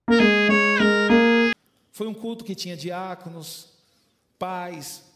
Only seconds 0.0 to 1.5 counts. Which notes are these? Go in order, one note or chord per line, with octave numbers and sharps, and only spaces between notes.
A#3 A#4
G#3 G#4
G#3 C#5
G#3 A#4
A#3 G#4